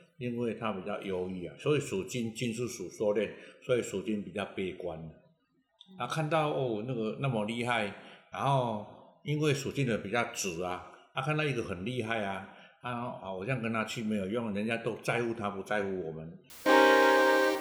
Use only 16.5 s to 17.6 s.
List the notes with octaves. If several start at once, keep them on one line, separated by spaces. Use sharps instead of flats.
C#4 D#4 G4 A#4 C5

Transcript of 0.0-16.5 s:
因为它比较忧郁啊，所以属金，金是属收敛，所以属金比较悲观。他看到哦那个那么厉害，然后因为属金的比较直啊，他看到一个很厉害啊，他啊我这样跟他去没有用，人家都在乎他不在乎我们，